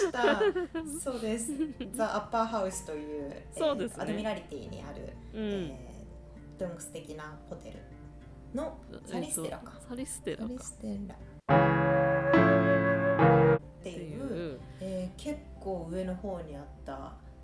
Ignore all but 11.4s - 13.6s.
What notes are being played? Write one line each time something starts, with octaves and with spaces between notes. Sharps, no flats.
C#2 C#3 E3 C#5
A2 F3 C#4 E4
C#2 C#3 E3 A#4